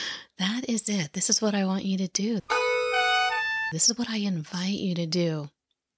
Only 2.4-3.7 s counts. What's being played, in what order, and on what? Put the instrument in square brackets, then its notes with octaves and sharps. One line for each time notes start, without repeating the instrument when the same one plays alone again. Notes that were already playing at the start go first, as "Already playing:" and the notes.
[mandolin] A4 B4 F#6 [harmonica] D#6
[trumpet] F#5
A5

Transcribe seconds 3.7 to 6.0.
This is what I invite you to do.